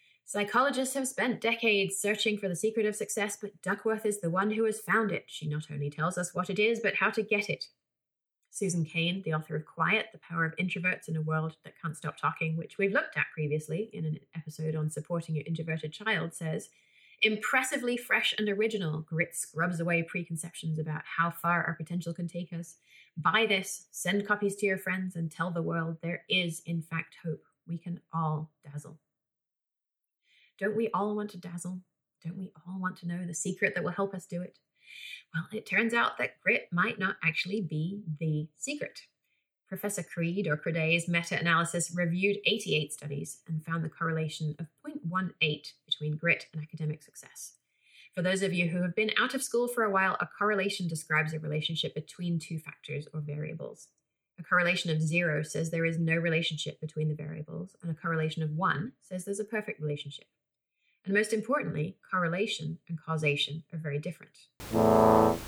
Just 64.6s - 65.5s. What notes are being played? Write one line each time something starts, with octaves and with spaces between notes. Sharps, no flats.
E2 A2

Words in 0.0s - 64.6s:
Psychologists have spent decades searching for the secret of success, but Duckworth is the one who has found it. She not only tells us what it is, but how to get it. Susan Cain, the author of Quiet, The Power of Introverts in a World That Can't Stop Talking, which we've looked at previously in an episode on supporting your introverted child, says Impressively fresh and original, Grit scrubs away preconceptions about how far our potential can take us. Buy this, send copies to your friends, and tell the world there is, in fact, hope. We can all dazzle. Don't we all want to dazzle? Don't we all want to know the secret that will help us do it? Well, it turns out that grit might not actually be the secret. Professor Creed or Crede's meta analysis reviewed 88 studies and found the correlation of 0.18 between grit and academic success. For those of you who have been out of school for a while, a correlation describes a relationship between two factors or variables. A correlation of zero says there is no relationship between the variables, and a correlation of one says there's a perfect relationship. And most importantly, correlation and causation are very different.